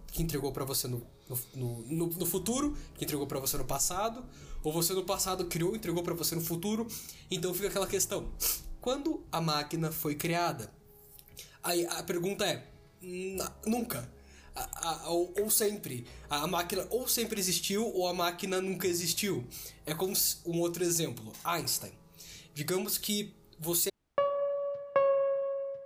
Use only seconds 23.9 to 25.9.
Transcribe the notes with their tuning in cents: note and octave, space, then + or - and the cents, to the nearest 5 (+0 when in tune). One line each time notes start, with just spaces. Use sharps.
C#5 +40
C#5 -10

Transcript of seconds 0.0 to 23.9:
que entregou para você no, no, no, no- futuro, que entregou para você no passado, ou você no passado criou e entregou para você no futuro. Então fica aquela questão: quando a máquina foi criada? Aí a pergunta é: "Na- nunca. A- a- ou, ou sempre. A máquina ou sempre existiu ou a máquina nunca existiu. É como um outro exemplo: Einstein. Digamos que você